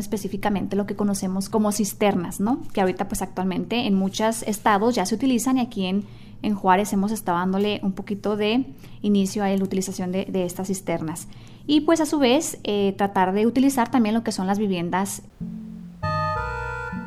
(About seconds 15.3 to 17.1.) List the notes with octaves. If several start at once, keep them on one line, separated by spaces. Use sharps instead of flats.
F3 A3
G2 D#3 C#4 D#5 A5
B1 A#4 B4 A5
F#3 A#3